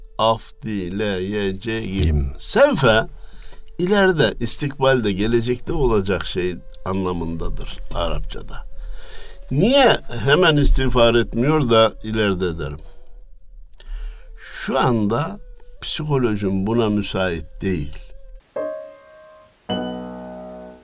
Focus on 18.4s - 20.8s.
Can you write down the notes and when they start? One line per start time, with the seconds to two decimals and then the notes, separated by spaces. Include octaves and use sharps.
18.56 C5 C#5 D#5
19.69 B1 B3 F#7